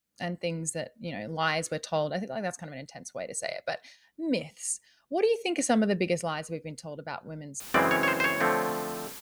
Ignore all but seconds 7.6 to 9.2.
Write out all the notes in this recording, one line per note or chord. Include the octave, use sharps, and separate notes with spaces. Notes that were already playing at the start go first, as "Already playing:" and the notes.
F#2 C#3 E3 G#3 C4 D5
C#5
C#5
C5
C5
C#5
D3 F3 A3 C4